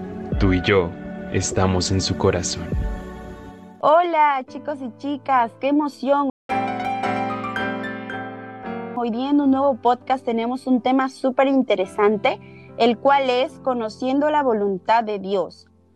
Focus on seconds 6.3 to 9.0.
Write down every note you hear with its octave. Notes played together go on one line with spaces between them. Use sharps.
A2 G3 C4 G5
F#5
F#5
G5
A2 G3 C4 F#5
G5
D#6
D6
A2 G3 C4 G6
A6
A2 G3 C4 G6
A2 F#3 A#3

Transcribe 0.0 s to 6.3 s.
Tú y yo estamos en su corazón. Hola chicos y chicas, qué emoción.